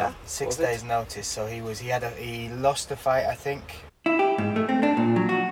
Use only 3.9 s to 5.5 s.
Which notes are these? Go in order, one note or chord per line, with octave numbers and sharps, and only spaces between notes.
E4
G4
G#2
A3
C4
D4
A#2
F#3
F#4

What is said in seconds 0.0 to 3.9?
Yeah, Six was it? days notice. So he was he had a he lost the fight I think,